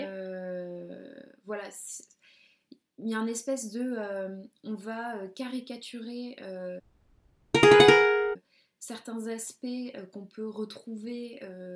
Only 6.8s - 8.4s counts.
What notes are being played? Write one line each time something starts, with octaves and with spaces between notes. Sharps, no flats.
A#4
G#4
B4
F#5
A#4